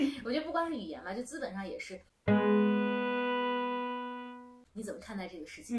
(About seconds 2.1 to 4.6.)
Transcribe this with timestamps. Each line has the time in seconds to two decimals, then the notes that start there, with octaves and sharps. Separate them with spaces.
2.28 G#3 B3 B4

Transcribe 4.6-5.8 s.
你怎么看待这个事情？